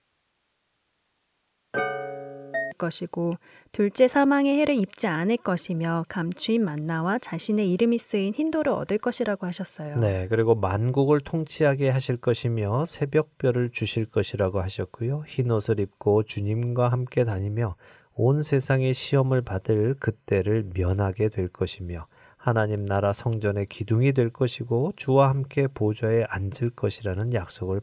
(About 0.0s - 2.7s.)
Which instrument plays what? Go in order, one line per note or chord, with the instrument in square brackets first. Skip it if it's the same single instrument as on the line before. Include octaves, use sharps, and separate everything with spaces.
[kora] C#3 F#5 [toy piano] A4 C#5
[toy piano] E5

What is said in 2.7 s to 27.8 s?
것이고 둘째 사망의 해를 입지 않을 것이며 감추인 만나와 자신의 이름이 쓰인 흰돌을 얻을 것이라고 하셨어요. 네, 그리고 만국을 통치하게 하실 것이며 새벽별을 주실 것이라고 하셨고요. 흰 옷을 입고 주님과 함께 다니며 온 세상의 시험을 받을 그때를 면하게 될 것이며 하나님 나라 성전의 기둥이 될 것이고 주와 함께 보좌에 앉을 것이라는 약속을